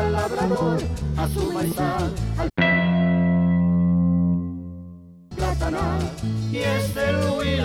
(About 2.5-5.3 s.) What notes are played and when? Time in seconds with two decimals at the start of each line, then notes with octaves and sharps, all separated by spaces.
2.58 F2 E5